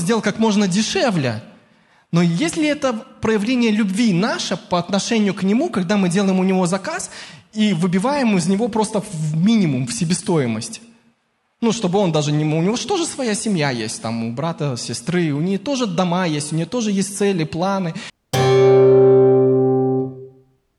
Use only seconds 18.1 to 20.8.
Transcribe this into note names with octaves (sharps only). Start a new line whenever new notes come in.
C3 G4 C#5 D5